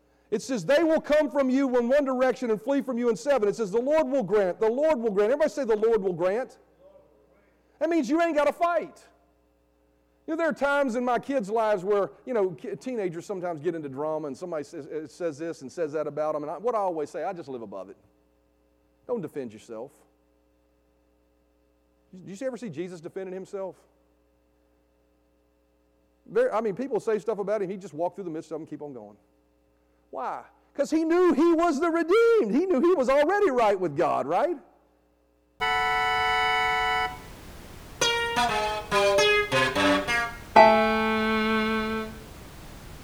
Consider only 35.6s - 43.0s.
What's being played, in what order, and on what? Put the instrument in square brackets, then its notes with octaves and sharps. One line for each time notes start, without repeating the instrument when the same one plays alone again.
[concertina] A4 F#5 B5
[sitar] A#4
A#3
G#3
G3
G#4
B2
F#2
A#3
[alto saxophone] A3 [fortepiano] E5 [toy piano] G#5 A5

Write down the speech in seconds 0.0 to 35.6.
It says, They will come from you in one direction and flee from you in seven. It says, The Lord will grant. The Lord will grant. Everybody say, The Lord will grant. That means you ain't got to fight. You know, there are times in my kids' lives where, you know, teenagers sometimes get into drama and somebody says, uh, says this and says that about them. And I, what I always say, I just live above it. Don't defend yourself. Did you ever see Jesus defending himself? I mean, people say stuff about him, he just walked through the midst of them and keep on going. Why? Because he knew he was the redeemed. He knew he was already right with God, right?